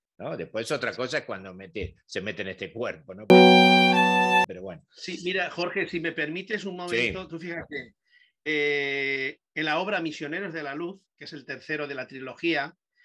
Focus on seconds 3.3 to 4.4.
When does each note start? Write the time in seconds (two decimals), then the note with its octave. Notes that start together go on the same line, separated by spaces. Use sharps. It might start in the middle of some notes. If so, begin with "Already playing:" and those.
Already playing: F#3 B3 F#4 G5
3.92 A5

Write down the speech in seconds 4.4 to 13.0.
Pero bueno. Sí, mira, Jorge, si me permites un momento, tú fíjate, eh, en la obra Misioneros de la Luz, que es el tercero de la trilogía,